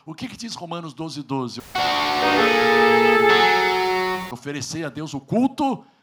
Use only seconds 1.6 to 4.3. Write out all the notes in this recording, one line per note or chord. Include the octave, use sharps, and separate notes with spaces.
D4 F#4
G2 D#4
A#2 G#4 A4
F#3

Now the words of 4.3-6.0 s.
Oferecer a Deus o culto